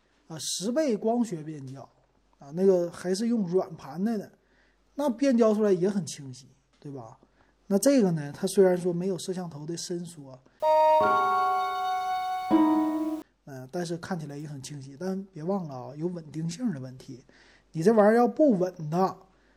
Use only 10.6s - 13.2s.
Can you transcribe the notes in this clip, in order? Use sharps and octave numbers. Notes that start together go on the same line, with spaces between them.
D#5 A#5
G4 G#4 F#5 C#6 F6
D#4 E4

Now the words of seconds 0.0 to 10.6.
啊十倍光学变焦啊，那个还是用软盘的呢，那变焦出来也很清晰，对吧？那这个呢，它虽然说没有摄像头的伸缩，